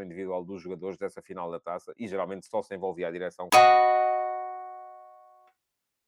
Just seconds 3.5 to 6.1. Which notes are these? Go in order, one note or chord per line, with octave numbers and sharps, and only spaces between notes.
F#4 D#5 B5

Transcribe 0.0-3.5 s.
individual dos jogadores dessa final da taça, e geralmente só se envolvia a direção